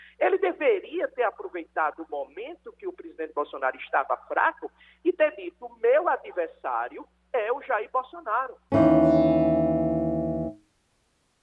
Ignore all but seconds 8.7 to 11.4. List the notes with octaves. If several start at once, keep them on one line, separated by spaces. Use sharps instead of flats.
D#2 E3 C#4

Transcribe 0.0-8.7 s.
Ele deveria ter aproveitado o momento que o presidente Bolsonaro estava fraco e ter dito: meu adversário é o Jair Bolsonaro.